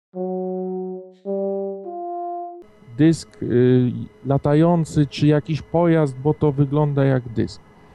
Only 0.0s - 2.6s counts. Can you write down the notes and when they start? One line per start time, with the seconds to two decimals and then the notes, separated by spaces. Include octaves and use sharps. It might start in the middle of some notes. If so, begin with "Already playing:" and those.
0.15 F#3
1.26 G3
1.85 F4